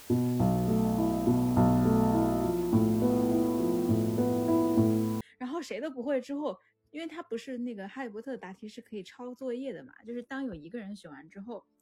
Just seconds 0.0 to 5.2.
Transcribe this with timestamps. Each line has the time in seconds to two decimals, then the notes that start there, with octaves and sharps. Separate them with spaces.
0.10 B2
0.39 B1
0.68 A3
0.98 E4
1.27 B2
1.56 B1
1.85 A3
2.14 E4
2.44 F3
2.73 A2
3.02 B3
3.31 E4
3.60 F3
3.89 A2
4.18 B3
4.48 E4
4.77 A2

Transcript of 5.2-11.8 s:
然后谁都不会之后。因为他不是那个哈利波特的答题是可以抄作业的嘛，就是当有一个人选完之后，